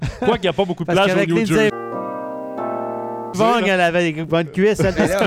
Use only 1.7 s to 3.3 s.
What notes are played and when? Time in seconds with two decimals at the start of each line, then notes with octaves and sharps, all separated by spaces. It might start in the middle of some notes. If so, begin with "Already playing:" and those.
Already playing: A#2 G4
1.91 C3 G3 A#3 D#4
2.57 A#2 A3 D#4 A4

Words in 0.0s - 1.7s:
Quoi qu'il n'y a pas beaucoup de plage au New Jersey.